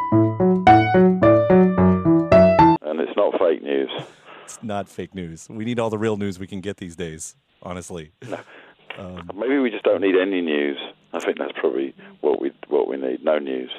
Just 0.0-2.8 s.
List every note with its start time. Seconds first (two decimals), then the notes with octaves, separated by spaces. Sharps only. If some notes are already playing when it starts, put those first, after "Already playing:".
Already playing: B5
0.12 A2
0.40 F#3
0.67 A2 F#5
0.94 F#3
1.22 A2 D5
1.50 F#3
1.78 F#2
2.05 E3
2.32 F#2 E5
2.59 E3 A5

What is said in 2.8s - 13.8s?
and it's not fake news. It's not fake news. We need all the real news we can get these days. Honestly. no. Maybe we just don't need any news. I think that's probably what we what we need. No news.